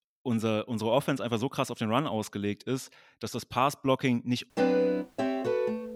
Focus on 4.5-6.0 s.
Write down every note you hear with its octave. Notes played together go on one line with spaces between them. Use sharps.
F#3 B3 C4 D4 E4 B4
C4 G4 C#5 E5
F#4 A4 B4
A3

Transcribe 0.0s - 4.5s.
unser, unsere Offense einfach so krass auf den Run ausgelegt ist, dass das Pass-Blocking nicht